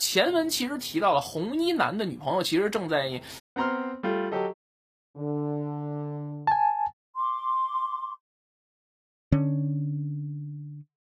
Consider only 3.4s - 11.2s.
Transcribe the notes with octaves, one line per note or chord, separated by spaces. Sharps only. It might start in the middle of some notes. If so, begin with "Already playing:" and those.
B3 C4 A#5 C6 F6
G3 A3 F4
F#3 G4 A4 D#5
D3
G#5 A5
C6 D6
D3 C#4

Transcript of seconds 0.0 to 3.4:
前文其实提到了红衣男的女朋友其实正在，